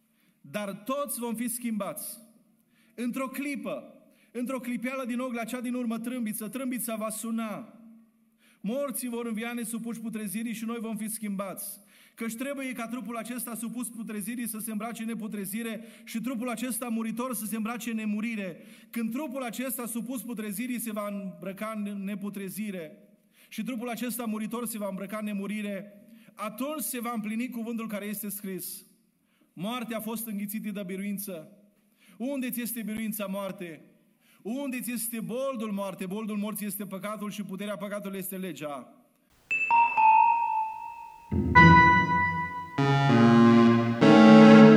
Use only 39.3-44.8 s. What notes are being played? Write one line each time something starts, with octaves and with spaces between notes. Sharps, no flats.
E7
A#5
A5
D#1 F2
F#2 E3 F#3 B5
C#3
A#2
D#3 A3 C#4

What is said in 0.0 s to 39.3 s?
dar toți vom fi schimbați. Într-o clipă, într-o clipeală din ochi la cea din urmă trâmbiță, trâmbița va suna, Morții vor învia nesupuși putrezirii și noi vom fi schimbați. Căci trebuie ca trupul acesta supus putrezirii să se îmbrace în neputrezire și trupul acesta muritor să se îmbrace în nemurire. Când trupul acesta supus putrezirii se va îmbrăca în neputrezire și trupul acesta muritor se va îmbrăca în nemurire, atunci se va împlini cuvântul care este scris. Moartea a fost înghițită de biruință. Unde ți este biruința moarte? Unde ți este boldul moarte? Boldul morții este păcatul și puterea păcatului este legea.